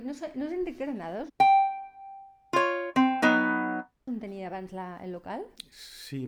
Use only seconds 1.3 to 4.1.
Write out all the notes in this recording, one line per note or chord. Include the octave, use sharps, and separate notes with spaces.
G5
F4 C#5
C4
F#3 B3 D#4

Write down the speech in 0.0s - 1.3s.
no, és- no és Enric Granados